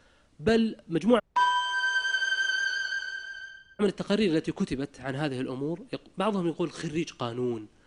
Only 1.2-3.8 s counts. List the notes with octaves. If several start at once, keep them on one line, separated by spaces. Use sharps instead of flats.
B5 G6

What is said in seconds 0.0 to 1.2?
بل مجموعة